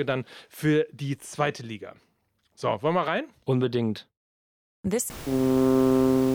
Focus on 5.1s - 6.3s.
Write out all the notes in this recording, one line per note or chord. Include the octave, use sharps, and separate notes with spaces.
C3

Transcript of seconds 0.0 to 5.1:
dann für die zweite Liga. So, wollen wir rein? Unbedingt. This